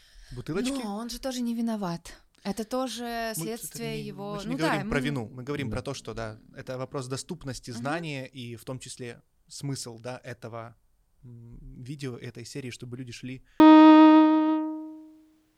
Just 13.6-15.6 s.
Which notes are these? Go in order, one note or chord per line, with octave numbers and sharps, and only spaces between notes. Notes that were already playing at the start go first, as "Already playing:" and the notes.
Already playing: D#4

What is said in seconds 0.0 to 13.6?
бутылочки. Но он же тоже не виноват. Это тоже Мы- следствие это не- его. Мы же ну не да, говорим про мы- вину, мы говорим Да. про то, что, да, это вопрос доступности знания и в том числе смысл, да, этого видео, этой серии, чтобы люди шли,